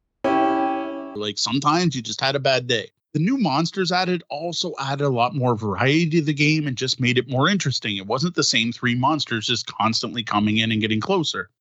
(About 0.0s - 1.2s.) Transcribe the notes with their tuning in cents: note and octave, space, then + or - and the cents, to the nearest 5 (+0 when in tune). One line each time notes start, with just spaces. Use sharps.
C#4 +0 E4 -15 G4 +0